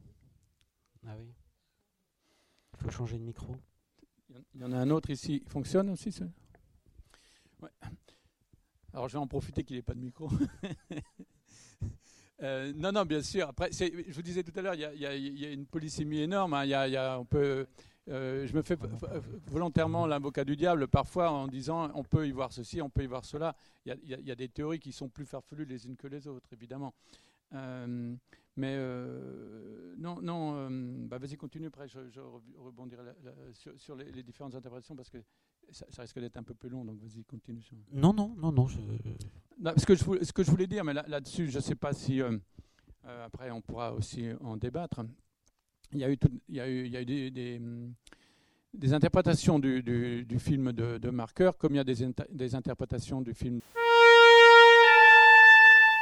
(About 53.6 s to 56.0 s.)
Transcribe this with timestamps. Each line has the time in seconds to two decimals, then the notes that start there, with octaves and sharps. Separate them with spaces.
53.77 A#4
54.84 A5